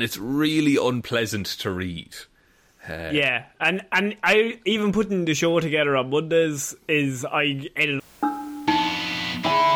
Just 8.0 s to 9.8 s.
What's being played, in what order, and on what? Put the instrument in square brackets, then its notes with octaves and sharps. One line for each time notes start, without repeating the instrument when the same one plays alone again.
[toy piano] D4 E6
[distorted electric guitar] F2 B3 [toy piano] D#4
[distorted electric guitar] D3 [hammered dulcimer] E4 G#5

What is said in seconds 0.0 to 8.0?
it's really unpleasant to read uh, Yeah, and and I even putting the show together on Mondays is I edit